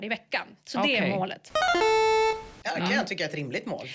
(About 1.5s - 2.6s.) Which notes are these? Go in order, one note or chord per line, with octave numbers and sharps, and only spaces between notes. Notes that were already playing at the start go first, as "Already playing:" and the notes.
D#5
F#5
F5
F4
A4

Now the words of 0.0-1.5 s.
i veckan. Så det Okej. är målet.